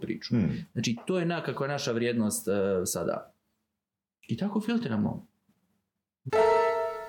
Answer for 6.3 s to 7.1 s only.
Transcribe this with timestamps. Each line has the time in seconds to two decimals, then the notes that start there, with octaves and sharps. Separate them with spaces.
6.33 A4
6.35 E5
6.38 A#4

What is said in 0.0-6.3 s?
priču. Hmm. Znači, to je nekakva naša vrijednost e, sada. I tako filtriramo.